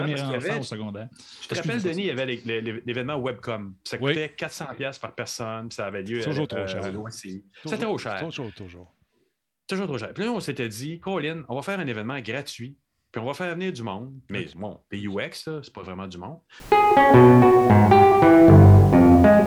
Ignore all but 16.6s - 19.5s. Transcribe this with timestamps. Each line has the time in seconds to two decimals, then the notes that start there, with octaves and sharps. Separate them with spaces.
16.72 G#4
16.97 C#4
17.14 B2
17.42 F#4
17.70 G#2
17.91 G4
18.22 E3
18.48 G1
18.93 F2
19.24 G#3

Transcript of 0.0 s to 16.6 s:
premier Parce qu'il y enfant avait, au secondaire. tu te rappelles, Denis, il y avait l'événement Webcom. Ça coûtait 400$ piastres par personne, puis ça avait lieu Toujours trop euh, cher. C'était trop cher. Toujours, toujours. Toujours trop cher. Puis là, on s'était dit, Colin, on va faire un événement gratuit, puis on va faire venir du monde. Mais bon, des UX, là, c'est pas vraiment du monde.